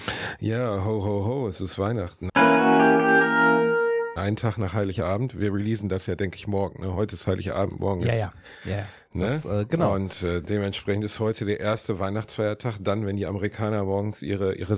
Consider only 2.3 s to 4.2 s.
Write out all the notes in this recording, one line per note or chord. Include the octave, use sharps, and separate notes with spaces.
E3 A#3 C#4 B4
F#4
G4
G4
A#4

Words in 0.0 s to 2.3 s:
Ja, ho, ho, ho, es ist Weihnachten.